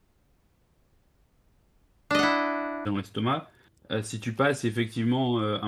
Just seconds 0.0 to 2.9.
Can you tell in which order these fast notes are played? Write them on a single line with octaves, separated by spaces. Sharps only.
D4 D#5 F#5 E4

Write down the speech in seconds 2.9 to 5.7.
dans l'estomac. Euh, si tu passes effectivement euh, un